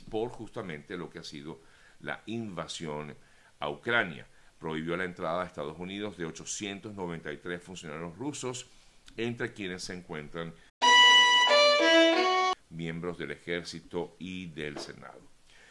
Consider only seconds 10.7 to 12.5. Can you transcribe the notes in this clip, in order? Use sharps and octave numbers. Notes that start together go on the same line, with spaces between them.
B5
D5
E4
F#4